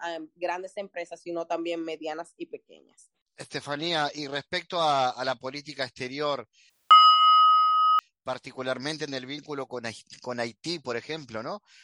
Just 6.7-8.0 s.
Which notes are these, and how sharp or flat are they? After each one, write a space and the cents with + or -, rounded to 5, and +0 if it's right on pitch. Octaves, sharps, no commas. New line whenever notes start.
D#6 +25